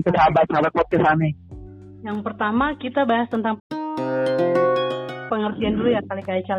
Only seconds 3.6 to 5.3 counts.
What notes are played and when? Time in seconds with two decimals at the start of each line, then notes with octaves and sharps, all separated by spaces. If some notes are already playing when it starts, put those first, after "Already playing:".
3.71 D#4
3.97 C3
4.26 C6
4.38 F3
4.55 F#4
4.76 G#5
4.90 D#5
5.09 F#5